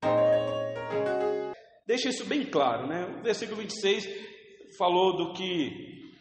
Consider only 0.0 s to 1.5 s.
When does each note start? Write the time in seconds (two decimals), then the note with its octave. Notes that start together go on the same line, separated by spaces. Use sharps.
0.02 A#2 G#3 C4 D#4 C5
0.18 C#5
0.26 D#5
0.32 C#5
0.47 C#5
0.76 A#4
0.90 C#3 G#3 C#4 G#4
1.06 F#4
1.20 G#4